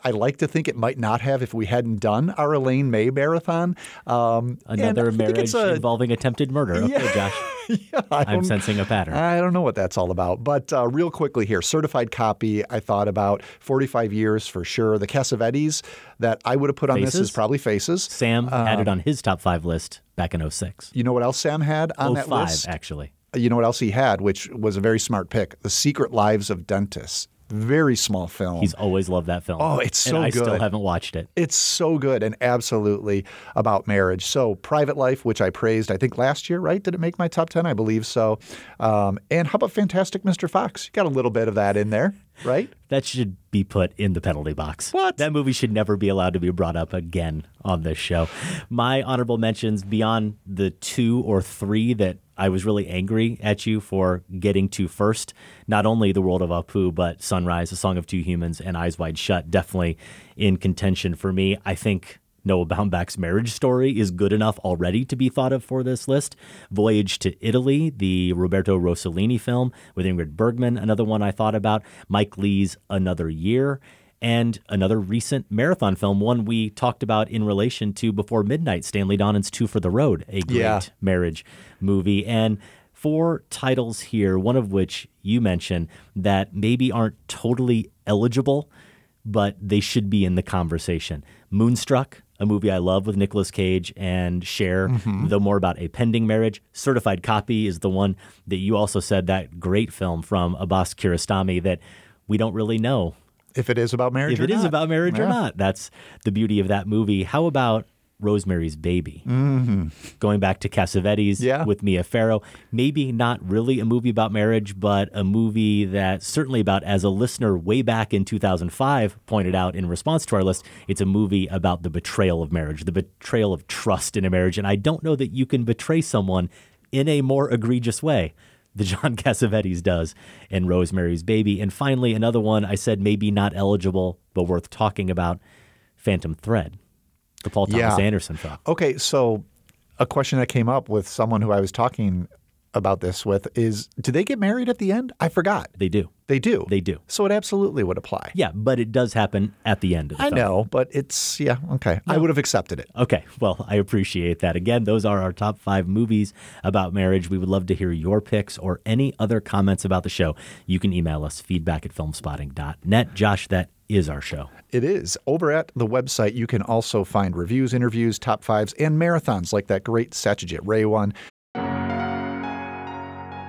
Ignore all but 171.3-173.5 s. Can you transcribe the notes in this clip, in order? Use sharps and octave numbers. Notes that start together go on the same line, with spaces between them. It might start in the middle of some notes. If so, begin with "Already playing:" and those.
F#2 C#3 F#3 A#3 F#5
F5
F#5
G#5
A#5
G#5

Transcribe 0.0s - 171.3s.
I like to think it might not have if we hadn't done our Elaine May marathon. Um, Another marriage a- involving attempted murder. Okay, Yeah. Josh. I I'm sensing a pattern. I don't know what that's all about. But uh, real quickly here, certified copy. I thought about 45 years for sure. The Cassavetes that I would have put on this is probably Faces. Sam had it Um, on his top five list back in 06. You know what else Sam had on that 05, list? actually. You know what else he had, which was a very smart pick? The Secret Lives of Dentists. Very small film. He's always loved that film. Oh, it's and so I good. still haven't watched it. It's so good and absolutely about marriage. So, Private Life, which I praised, I think last year, right? Did it make my top 10? I believe so. Um, and how about Fantastic Mr. Fox? You got a little bit of that in there, right? That should be put in the penalty box. What? That movie should never be allowed to be brought up again on this show. My honorable mentions beyond the two or three that I was really angry at you for getting to first, not only The World of Apu, but Sunrise, A Song of Two Humans, and Eyes Wide Shut, definitely in contention for me. I think Noah Baumbach's marriage story is good enough already to be thought of for this list. Voyage to Italy, the Roberto Rossellini film with Ingrid Bergman, another one I thought about. Mike Leigh's Another Year. And another recent marathon film, one we talked about in relation to Before Midnight, Stanley Donen's Two for the Road, a great Yeah. marriage movie. And four titles here, one of which you mentioned that maybe aren't totally eligible, but they should be in the conversation. Moonstruck, a movie I love with Nicolas Cage and Cher, Mhm. though more about a pending marriage. Certified Copy is the one that you also said that great film from Abbas Kiarostami that we don't really know If it is about marriage if or it is not. about marriage or not. That's the beauty of that movie. How about Rosemary's Baby? Mhm. Going back to Cassavetes with Mia Farrow, maybe not really a movie about marriage, but a movie that certainly about, as a listener way back in 2005 pointed out in response to our list, it's a movie about the betrayal of marriage, the betrayal of trust in a marriage. And I don't know that you can betray someone in a more egregious way the John Cassavetes does in Rosemary's Baby. And finally, another one I said maybe not eligible, but worth talking about Phantom Thread, the Paul Thomas Yeah. Anderson film. Okay, so a question that came up with someone who I was talking about this with is do they get married at the end? I forgot. They do. They do. They do. So it absolutely would apply. Yeah, but it does happen at the end of the I film. know, but it's yeah, okay. I would have accepted it. Okay, well, I appreciate that. Again, those are our top five movies about marriage. We would love to hear your picks or any other comments about the show. You can email us feedback at filmspotting.net. Josh, that is our show. It is. Over at the website, you can also find reviews, interviews, top fives, and marathons like that great Satyajit Ray one